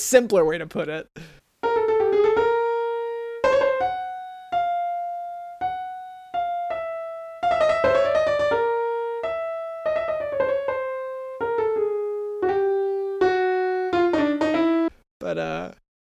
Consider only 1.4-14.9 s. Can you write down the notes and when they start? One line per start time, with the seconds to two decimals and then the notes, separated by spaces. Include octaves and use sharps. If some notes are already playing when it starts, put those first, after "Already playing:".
1.63 A#4
1.76 A4
1.88 A4
2.00 G4
2.12 G#4
2.24 A4
2.37 A#4
3.44 C5
3.52 C#5
3.61 C5
3.81 F#5
4.52 F5
5.61 F#5
6.34 F5
6.70 E5
7.43 F5
7.51 E5
7.61 D#5
7.69 E5
7.84 C5
7.95 C#5
8.05 D5
8.15 D#5
8.27 D5
8.39 D5
8.51 A#4
9.23 E5
9.86 D#5
9.96 E5
10.08 D#5
10.20 D5
10.32 C#5
10.40 C5
10.48 C#5
10.68 C5
11.41 A#4
11.58 A4
11.76 G#4
12.42 F#4
12.49 G4
13.21 F#4
13.93 F4
14.13 D#4
14.18 D4
14.41 D#4
14.54 E4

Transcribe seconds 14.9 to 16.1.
But uh,